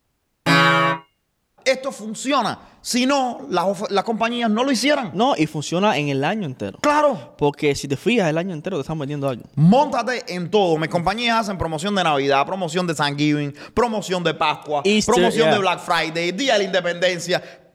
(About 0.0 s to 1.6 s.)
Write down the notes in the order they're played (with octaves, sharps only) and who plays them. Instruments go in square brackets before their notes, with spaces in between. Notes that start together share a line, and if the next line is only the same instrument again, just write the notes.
[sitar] C#3 E3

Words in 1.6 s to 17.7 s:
Esto funciona. Si no, las, las compañías no lo hicieran. no, y funciona en el año entero. Claro. Porque si te fijas, el año entero te están vendiendo algo. Móntate en todo. Mis compañías hacen promoción de Navidad, promoción de Thanksgiving, promoción de Pascua, Easter, promoción yeah. de Black Friday, Día de la Independencia.